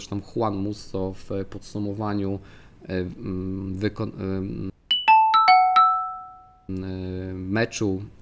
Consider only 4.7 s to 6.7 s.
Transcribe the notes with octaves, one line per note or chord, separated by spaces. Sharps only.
F#7
A5
E6
F#5
E6